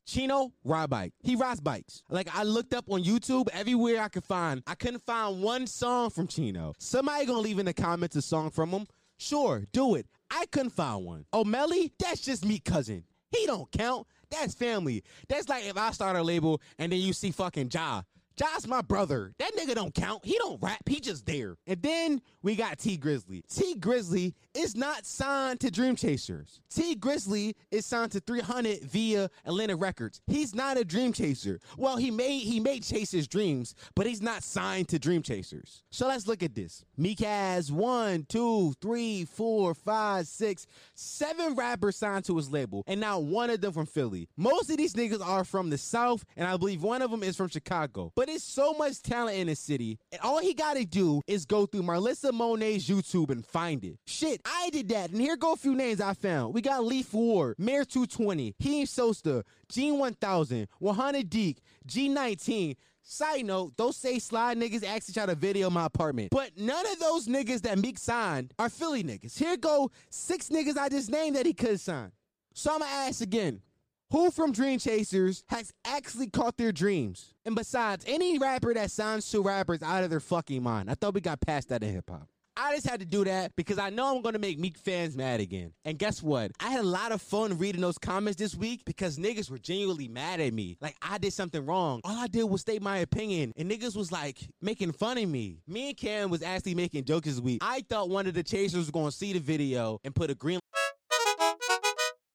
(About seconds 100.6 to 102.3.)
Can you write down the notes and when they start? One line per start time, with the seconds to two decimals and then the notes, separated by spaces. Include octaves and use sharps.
100.75 C#5 E5
101.11 B4 D#5
101.19 A#4
101.26 G#4 B4
101.40 E4 G#4
101.61 B4
101.69 F#4 A#4
101.84 G#4 B4
101.98 B4 D#5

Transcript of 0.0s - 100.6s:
Chino ride bike. He rides bikes. Like I looked up on YouTube everywhere I could find. I couldn't find one song from Chino. Somebody gonna leave in the comments a song from him. Sure, do it. I couldn't find one. Oh, Omelly, that's just me cousin. He don't count. That's family. That's like if I start a label and then you see fucking Ja. Josh, my brother. That nigga don't count. He don't rap. He just there. And then we got Tee Grizzley. Tee Grizzley is not signed to Dream Chasers. Tee Grizzley is signed to 300 via Atlantic Records. He's not a Dream Chaser. Well, he may he may chase his dreams, but he's not signed to Dream Chasers. So let's look at this. Meek has one, two, three, four, five, six, seven rappers signed to his label, and now one of them from Philly. Most of these niggas are from the South, and I believe one of them is from Chicago. But it's so much talent in the city, and all he gotta do is go through Marlissa Monet's YouTube and find it. Shit, I did that, and here go a few names I found. We got Leaf Ward, Mayor 220, Heem Sosta, Gene 1000, 100 Deek, G19. Side note, those say slide niggas actually try to video my apartment. But none of those niggas that Meek signed are Philly niggas. Here go six niggas I just named that he could sign. So I'ma ask again. Who from Dream Chasers has actually caught their dreams? And besides, any rapper that signs to rappers out of their fucking mind. I thought we got past that in hip hop. I just had to do that because I know I'm to make Meek fans mad again. And guess what? I had a lot of fun reading those comments this week because niggas were genuinely mad at me. Like I did something wrong. All I did was state my opinion, and niggas was like making fun of me. Me and Cam was actually making jokes this week. I thought one of the chasers was to see the video and put a green